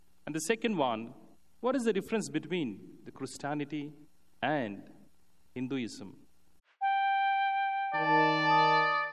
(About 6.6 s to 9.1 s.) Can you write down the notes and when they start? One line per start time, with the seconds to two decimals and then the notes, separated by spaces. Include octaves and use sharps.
6.81 G5
7.94 D#3 D5 A5
8.50 D#6